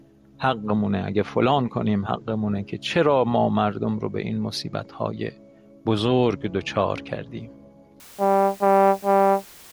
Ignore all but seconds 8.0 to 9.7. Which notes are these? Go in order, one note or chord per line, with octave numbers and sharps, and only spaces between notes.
G3
G3
G3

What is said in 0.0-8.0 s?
حقمونه اگه فلان کنیم حقمونه که چرا ما مردم رو به این مصیبت های بزرگ دچار کردیم؟